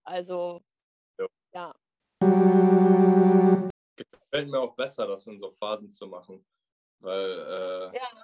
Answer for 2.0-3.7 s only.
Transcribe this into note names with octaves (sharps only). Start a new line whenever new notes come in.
F#3 G3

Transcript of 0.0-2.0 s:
Also, ja. ja.